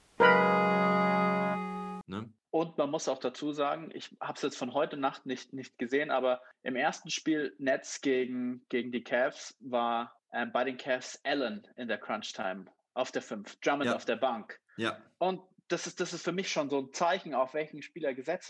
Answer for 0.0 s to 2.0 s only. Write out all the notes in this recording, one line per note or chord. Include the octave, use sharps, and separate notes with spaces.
C#3 F#3 G#3 G#4 A#4 B4 B5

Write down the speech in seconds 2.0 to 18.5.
Ne? Und man muss auch dazu sagen, ich habe es jetzt von heute Nacht nicht, nicht gesehen, aber im ersten Spiel Nets gegen, gegen die Cavs war ähm, bei den Cavs Allen in der Crunch Time auf der 5, Drummond ja. auf der Bank. Ja. Und das ist, das ist für mich schon so ein Zeichen, auf welchen Spieler gesetzt